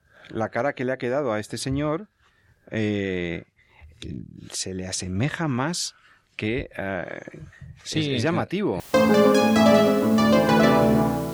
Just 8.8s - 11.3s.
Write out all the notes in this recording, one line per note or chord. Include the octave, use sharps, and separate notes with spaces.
A1 C5
G#3 D5
C4
G#5
A2
A1 E5
D5
G#3 E5
C4
A2
D2 D5
E3 C5
D2 B4
E5
C3 D5
D2
E3